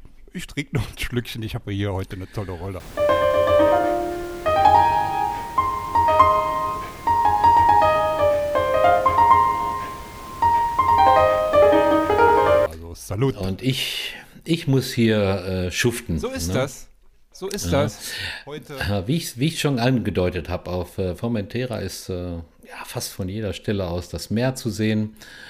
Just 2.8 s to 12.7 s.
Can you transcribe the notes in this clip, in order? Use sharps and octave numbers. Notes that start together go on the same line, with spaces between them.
D5
C5
D5
D5
D5
D#4
F4
D#5
G5
G#5
A#5
C6
A#5
D#5
C6
A#5
G#5
A#5
A#5
G#5
D#5
D5
C5
D#5
F5
C6
A#5
C6
A#5
C6
A#5
G5
C5
D#5
D5
G#4
D#4
D#4
G#4
A#4
G#4
C5
D5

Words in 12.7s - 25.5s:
Also Salut. Und ich, ich muss hier äh, schuften. So ist ne? das. So ist ja. das. Heute. Wie ich, wie ich schon angedeutet habe, auf äh, Formentera ist äh, ja, fast von jeder Stelle aus das Meer zu sehen.